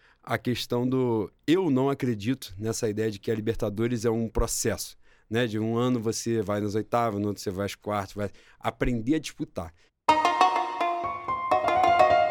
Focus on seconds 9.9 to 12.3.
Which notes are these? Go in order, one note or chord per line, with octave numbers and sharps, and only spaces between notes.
D#4 A#5
F4
F#4
F4
F4
C#6
C6
F#4 D#5
F5
F4
F#5
F4
F5
F#4 D#5
F5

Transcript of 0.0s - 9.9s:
a questão do eu não acredito nessa ideia de que a Libertadores é um processo, né? De um ano você vai nas oitavas, no outro você vai às quartas, vai aprender a disputar.